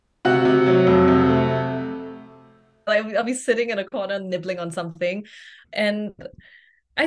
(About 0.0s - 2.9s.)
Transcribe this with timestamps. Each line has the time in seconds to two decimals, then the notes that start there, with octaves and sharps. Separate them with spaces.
0.25 C3 F#4 F#5
0.45 C3
0.66 F#3
0.87 F2
1.08 C3
1.29 A3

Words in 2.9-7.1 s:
Like, I'll be sitting in a corner nibbling on something, and I